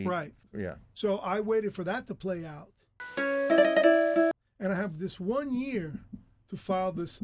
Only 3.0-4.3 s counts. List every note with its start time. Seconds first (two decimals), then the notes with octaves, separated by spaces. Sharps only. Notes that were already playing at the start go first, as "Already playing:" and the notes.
Already playing: B4
3.17 C#4 C#5
3.50 E4 D#5
3.58 D5
3.65 D#5
3.76 D#5
3.83 E4 D5
4.16 E4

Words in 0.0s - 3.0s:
Right. Yeah. So I waited for that to play out,